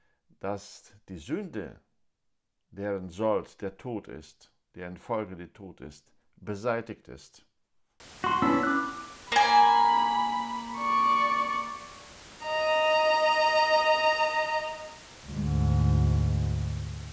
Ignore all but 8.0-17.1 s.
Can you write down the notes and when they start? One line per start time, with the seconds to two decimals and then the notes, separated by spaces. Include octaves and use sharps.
8.24 F#4 C6
8.42 B3 C#4 D4 E4 E6
8.63 D6 F#6
9.32 A#3 G#5 B5
10.77 D5 C#6
12.44 D#5 A#5
15.27 D2 G#2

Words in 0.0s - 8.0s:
dass die Sünde, deren Sold der Tod ist, deren Folge der Tod ist, beseitigt ist.